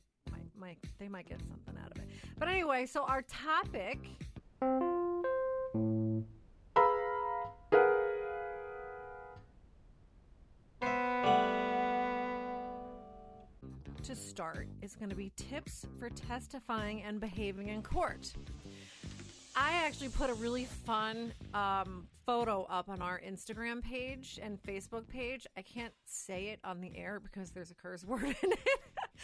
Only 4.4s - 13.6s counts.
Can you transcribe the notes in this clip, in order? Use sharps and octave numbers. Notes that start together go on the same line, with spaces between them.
C4
F4
C5
A2
G#4 B4 F5 A#5 B5 E6
G#4 A#4 B4 F5 F#5
B3 C5 E5
G3 A3 F#5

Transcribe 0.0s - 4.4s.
might, might they might get something out of it. But anyway, so our topic